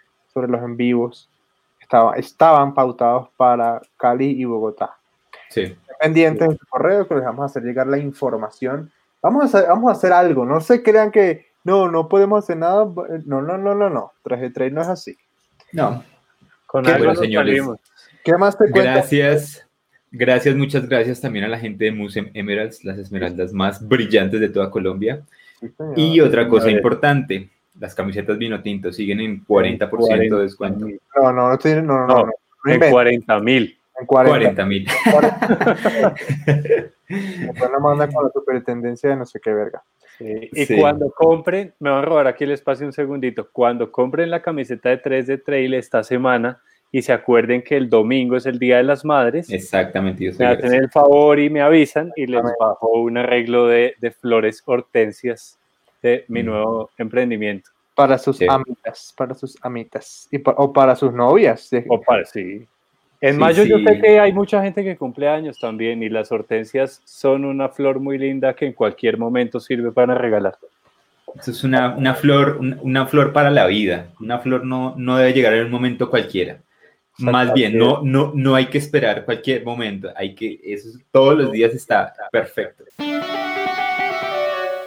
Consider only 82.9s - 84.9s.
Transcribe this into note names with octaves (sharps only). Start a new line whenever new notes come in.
D4
E5
F#4
E5
G4
F#4 F#5
G4
F#4
G4
F#4
G4
F#4 E5
G4
F#4 D5
C#5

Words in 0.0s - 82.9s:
sobre los en vivos. Estaba, estaban pautados para Cali y Bogotá. sí. Pendientes de su correo que les vamos a hacer llegar la información. Vamos a hacer, vamos a hacer algo. No se crean que no, no podemos hacer nada. No, no, no, no, no. Traje de no es así. No. Con Qué algo bueno, señores. salimos. ¿Qué más te cuentas? Gracias. Gracias, muchas gracias también a la gente de Musem Emeralds, las esmeraldas más brillantes de toda Colombia. Sí, señor. Y otra cosa importante, las camisetas vino tinto siguen en 40% de descuento. No, no, no, no, no, no, No, En inventes. 40 mil. En 40. 40 mil. Después la mandan con la superintendencia de no sé qué verga. Y Sí. cuando compren, me van a robar aquí el espacio un segundito. Cuando compren la camiseta de 3 de trail esta semana y se acuerden que el domingo es el Día de las Madres, Exactamente, yo me hacen el favor y me avisan y les bajo un arreglo de, de flores hortensias de mi Mm. nuevo emprendimiento. Para sus Sí. amitas, para sus amitas. Y pa- o para sus novias. O para, sí. En Sí, mayo yo sí. sé que hay mucha gente que cumple años también y las hortensias son una flor muy linda que en cualquier momento sirve para regalar. Eso es una, una flor, un- una flor para la vida. Una flor no, no debe llegar en un momento cualquiera. Más bien, no, no, no hay que esperar cualquier momento. Hay que, eso es- todos los días está perfecto.